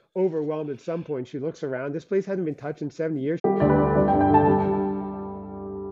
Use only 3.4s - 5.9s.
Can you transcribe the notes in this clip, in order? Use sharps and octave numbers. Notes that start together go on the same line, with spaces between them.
G3 G4
D2 D5
B4
D3
G3 D5
G5
G2
G5
D3 A5
G3